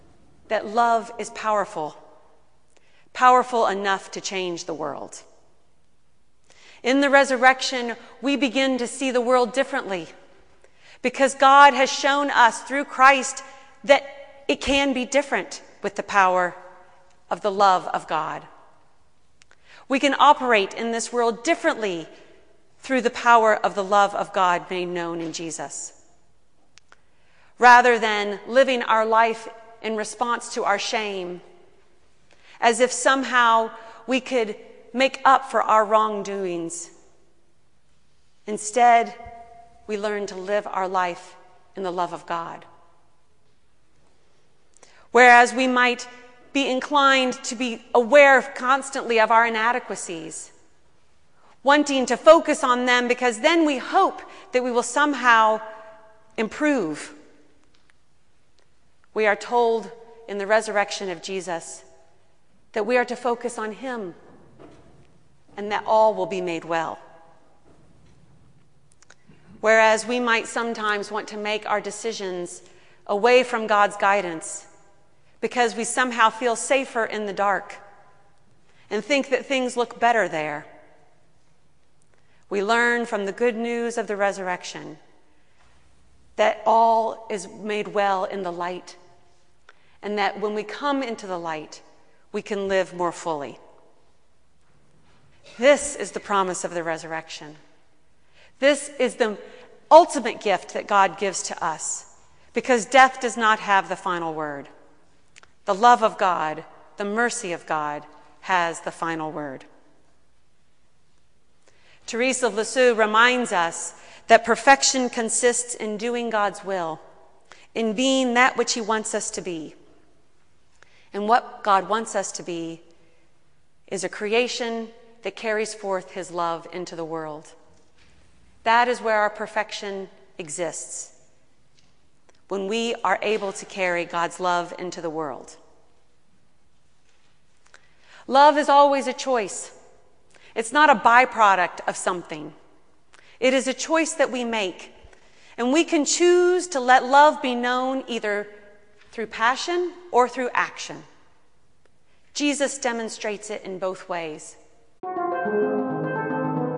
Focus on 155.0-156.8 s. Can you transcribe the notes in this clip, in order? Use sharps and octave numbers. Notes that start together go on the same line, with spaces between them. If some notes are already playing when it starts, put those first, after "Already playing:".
F#4
F4
C5
G#3
C4
C4
D#3
C5
A4
C4
D#3
B3